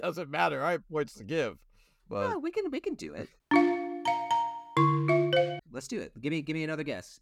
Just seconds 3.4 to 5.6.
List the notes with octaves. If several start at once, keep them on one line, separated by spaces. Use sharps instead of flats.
D4 F4 F5
F5 A#5
A#5
D3 E4 C#6
F4 E5
C5 F5